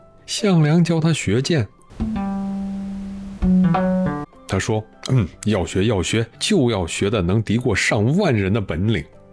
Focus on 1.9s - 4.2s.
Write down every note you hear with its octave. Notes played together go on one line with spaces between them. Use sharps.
A3
G3
F#3
E3
F#3
D3